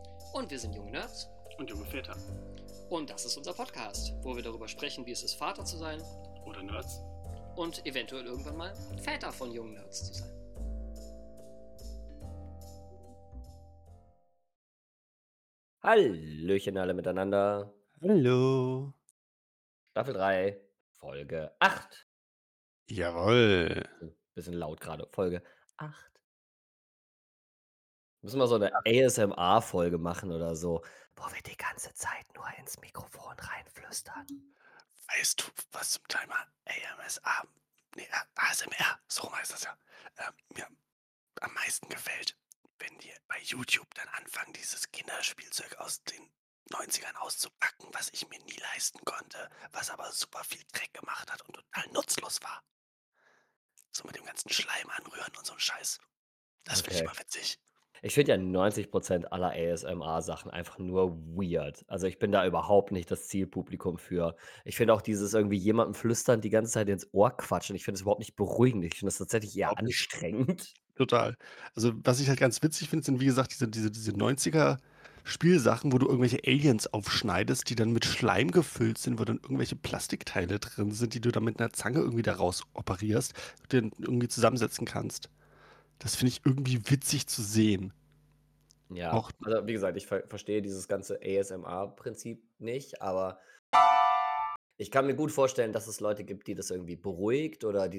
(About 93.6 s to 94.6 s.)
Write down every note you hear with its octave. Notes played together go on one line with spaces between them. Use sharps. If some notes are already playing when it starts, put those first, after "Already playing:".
F5 F#5 A5 B5 D6 E6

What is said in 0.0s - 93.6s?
und wir sind junge Nerds. und junge Väter. Und das ist unser Podcast, wo wir darüber sprechen, wie es ist, Vater zu sein Oder Nerds. und eventuell irgendwann mal Väter von jungen Nerds zu sein. Hallöchen alle miteinander. Hallo. Staffel 3, Folge 8. Jawohl. Bisschen laut gerade. Folge 8. Müssen wir so eine ASMR-Folge machen oder so, wo wir die ganze Zeit nur ins Mikrofon reinflüstern. Weißt du, was zum Thema AMSA, nee, ASMR, so heißt das ja, ähm, mir am meisten gefällt, wenn die bei YouTube dann anfangen, dieses Kinderspielzeug aus den 90ern auszupacken, was ich mir nie leisten konnte, was aber super viel Dreck gemacht hat und total nutzlos war. So mit dem ganzen Schleim anrühren und so ein Scheiß. Das finde ich Okay. immer witzig. Ich finde ja 90% aller ASMR-Sachen einfach nur weird. Also ich bin da überhaupt nicht das Zielpublikum für. Ich finde auch dieses irgendwie jemandem flüstern die ganze Zeit ins Ohr quatschen. Ich finde das überhaupt nicht beruhigend. Ich finde das tatsächlich eher anstrengend. Total. Also, was ich halt ganz witzig finde, sind, wie gesagt, diese, diese, diese 90er Spielsachen, wo du irgendwelche Aliens aufschneidest, die dann mit Schleim gefüllt sind, wo dann irgendwelche Plastikteile drin sind, die du dann mit einer Zange irgendwie daraus operierst und dann irgendwie zusammensetzen kannst. Das finde ich irgendwie witzig zu sehen. Ja, Auch- also wie gesagt, ich ver verstehe dieses ganze ASMR-Prinzip nicht, aber